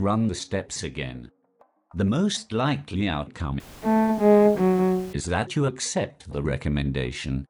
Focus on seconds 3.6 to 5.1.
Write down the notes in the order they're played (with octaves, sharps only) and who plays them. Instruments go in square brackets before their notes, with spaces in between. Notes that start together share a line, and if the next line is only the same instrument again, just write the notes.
[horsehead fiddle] A3
G#3
F#3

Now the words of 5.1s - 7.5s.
is that you accept the recommendation